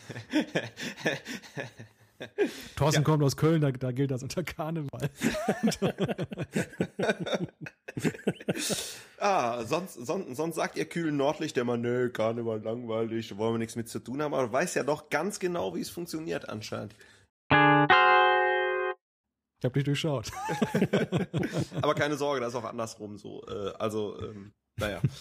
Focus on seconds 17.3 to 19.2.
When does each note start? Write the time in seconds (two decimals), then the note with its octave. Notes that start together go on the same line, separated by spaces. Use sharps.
17.51 D3 D4 G#4
17.90 F#4 G#4 C5 F6